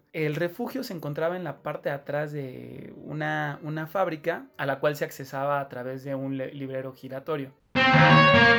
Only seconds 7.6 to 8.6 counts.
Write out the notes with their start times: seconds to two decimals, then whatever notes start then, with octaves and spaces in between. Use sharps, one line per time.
7.76 C4
7.93 D#2
8.10 C#5
8.34 A#3